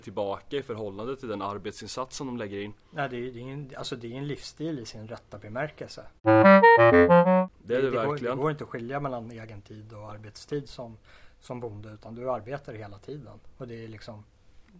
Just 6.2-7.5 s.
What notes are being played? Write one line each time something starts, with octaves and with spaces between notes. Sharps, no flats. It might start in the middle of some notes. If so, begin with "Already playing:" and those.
A2
G3
A#4
A#2
F2
F3
F#3